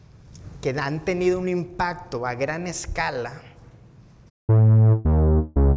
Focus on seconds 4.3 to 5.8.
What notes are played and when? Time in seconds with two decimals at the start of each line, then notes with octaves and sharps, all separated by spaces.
4.49 A2
5.05 D#2
5.56 C#2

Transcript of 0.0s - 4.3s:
que han tenido un impacto a gran escala,